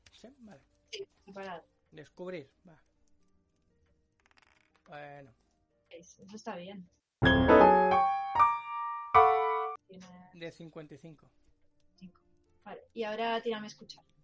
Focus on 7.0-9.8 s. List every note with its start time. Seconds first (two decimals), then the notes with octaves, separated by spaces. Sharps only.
7.22 D1 F2 C5 G#6 G7
7.48 B3 C#4 D#4 E4 A4 B4
7.60 F#3 G#4 G#5 A5
7.91 G5 C#6
8.35 A#5 D6
9.14 A4 F5 F#5 B5 C#6 D6